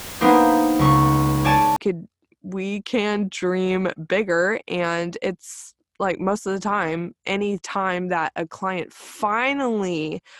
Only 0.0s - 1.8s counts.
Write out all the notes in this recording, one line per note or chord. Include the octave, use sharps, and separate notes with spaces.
A#3 B3 D4 D#4 C5
C#2 C#6
C#5 D5 G#5 A5